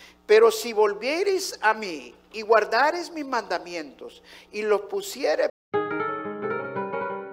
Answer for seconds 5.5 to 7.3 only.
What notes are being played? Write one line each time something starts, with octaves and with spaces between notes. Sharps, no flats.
D#3 G#4
D#3 A#4
A4
C#4
G#3
C3 A4
A#4
C#4
A#4
G3 B4
C#4 A#4
B4
G3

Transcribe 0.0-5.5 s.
Pero si volviereis a mí y guardareis mis mandamientos y los pusieres